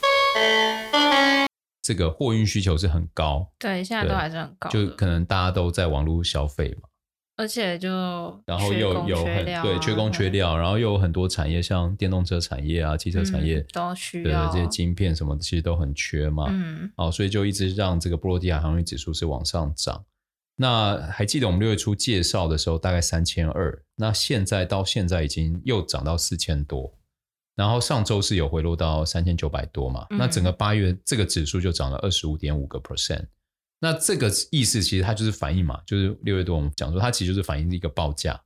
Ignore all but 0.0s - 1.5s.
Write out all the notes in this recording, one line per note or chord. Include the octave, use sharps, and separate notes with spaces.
C#5
A3
D4
C#4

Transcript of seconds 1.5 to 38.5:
这个货运需求是很高，对，现在都还是很高，就可能大家都在网络消费嘛，而且就然后又有很对缺工缺料，然后又有很多产业，像电动车产业啊、汽车产业、嗯、都需要对这些晶片什么的，其实都很缺嘛，嗯，哦，所以就一直让这个波罗的海航运指数是往上涨。那还记得我们六月初介绍的时候，大概三千二。那现在到现在已经又涨到四千多，然后上周是有回落到三千九百多嘛？嗯、那整个八月这个指数就涨了二十五点五个 percent。那这个意思其实它就是反映嘛，就是六月多我们讲说它其实就是反映一个报价。